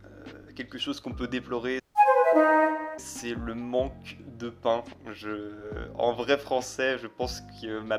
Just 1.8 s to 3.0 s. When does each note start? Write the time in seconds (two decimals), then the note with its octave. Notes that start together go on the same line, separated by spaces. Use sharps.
1.96 G#5
2.06 C5
2.15 B4
2.24 E5
2.33 D#4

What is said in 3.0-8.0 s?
c'est le manque de pain. En vrai français, je pense que ma